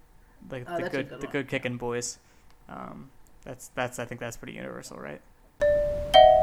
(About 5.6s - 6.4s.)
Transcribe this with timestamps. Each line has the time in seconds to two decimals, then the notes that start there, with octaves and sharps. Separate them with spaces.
5.61 D5
6.14 D#5 E5 F#5 G7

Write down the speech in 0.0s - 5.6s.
like Oh, the good, good the good kicking boys. Um, that's that's I think that's pretty universal, right?